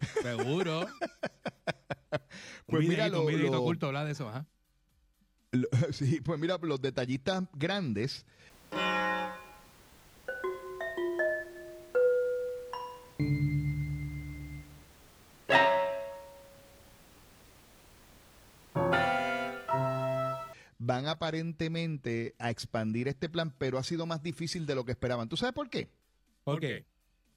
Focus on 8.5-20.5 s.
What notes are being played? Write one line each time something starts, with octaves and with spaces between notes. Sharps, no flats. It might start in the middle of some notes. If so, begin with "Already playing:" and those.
G#2 F#3
C5
F#4
E5
F4
D#5
B4
B5
G#1 C#2 D3 C7
C#5 E5 F5 A#5
E1 F2 C#5
C3 B3 F5 G5 F6 A6
C3 E5 A#5 E6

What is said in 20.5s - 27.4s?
van aparentemente a expandir este plan, pero ha sido más difícil de lo que esperaban. ¿Tú sabes por qué? ¿Por qué?